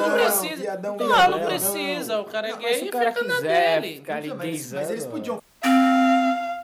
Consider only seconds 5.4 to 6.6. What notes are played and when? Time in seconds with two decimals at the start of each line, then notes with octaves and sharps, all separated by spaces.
5.64 C4 F5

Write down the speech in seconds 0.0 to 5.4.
Não, precisa. viadão, não, viadão. não precisa. O cara é Não, gay mas e fica na dele. ficar ali Então, mas, mas eles podiam